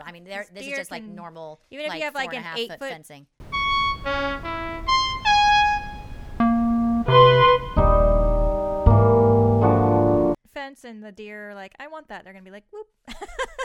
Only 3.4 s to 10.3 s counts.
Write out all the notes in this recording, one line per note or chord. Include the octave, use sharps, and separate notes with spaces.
C#6
C#4
E4
C6
G#5
A#3
C3 B4 C6
D#1 A#1 G3 D#4
G#2 E3 A#3
D3 F3 F#4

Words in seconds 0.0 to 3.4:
Yeah. I mean, this is just like normal. even if you have, like, four and a an half eight-foot- fencing.